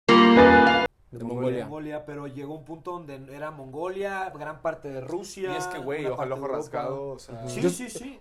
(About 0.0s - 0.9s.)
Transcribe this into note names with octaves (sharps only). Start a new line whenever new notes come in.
G3 A#3 F4
B4 G#5 A6
F5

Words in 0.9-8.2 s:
De De Mongolia. Mongolia, pero llegó un punto donde era Mongolia, gran parte de Rusia. Y es que, güey, ojo ojo rasgado, o sea... Sí, Yo- sí, sí.